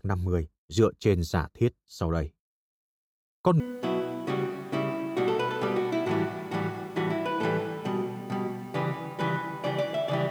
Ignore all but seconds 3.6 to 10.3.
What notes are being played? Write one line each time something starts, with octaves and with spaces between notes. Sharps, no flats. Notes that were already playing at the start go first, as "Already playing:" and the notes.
Already playing: B3
B2 F#3 E4
C#3 G3 F#4
C#3 G3 E4
B2 G3 F#4
A4
B4
A4
B2 G3 G4
F#4
E4
A2 E3 G3 F#4
A2 E3 G3 F#4
A2 E3 G3 F#4
E4
B4
A2 E3 G3 A4
B2 G3
B2 G3
C#3 E3 G3 B4
C#3 E3 G3 B4
C#3 E3 G3 D5
D5
E5
C#3 E3 G3 D5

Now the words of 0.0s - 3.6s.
50 dựa trên giả thiết sau đây. Con